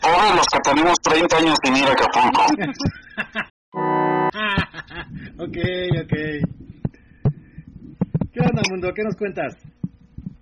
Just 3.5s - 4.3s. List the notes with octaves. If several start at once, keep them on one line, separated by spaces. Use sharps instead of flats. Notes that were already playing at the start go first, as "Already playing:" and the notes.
D#3 F#3 B3 D#4 A5 B5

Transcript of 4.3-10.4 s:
ok, ok. ¿Qué onda, Mundo? ¿Qué nos cuentas?